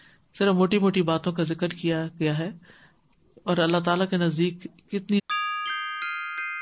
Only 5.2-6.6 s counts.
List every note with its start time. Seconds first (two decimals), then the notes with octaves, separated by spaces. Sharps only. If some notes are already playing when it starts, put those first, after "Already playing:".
5.30 D#6 G#6 D7 F7
5.66 G6 C7 G7
6.02 F6 C7 D#7
6.38 G6 C7 D#7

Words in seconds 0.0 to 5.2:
صرف موٹی موٹی باتوں کا ذکر کیا گیا ہے۔ اور اللہ تعالی کے نزدیک کتنی